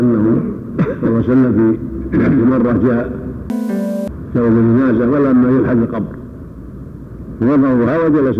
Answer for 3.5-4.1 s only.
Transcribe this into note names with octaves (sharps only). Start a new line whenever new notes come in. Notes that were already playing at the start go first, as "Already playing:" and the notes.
Already playing: A3 B3 C4
G3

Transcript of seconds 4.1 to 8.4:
يوم الجنازة ولما يلحد القبر. وضعوها وجلس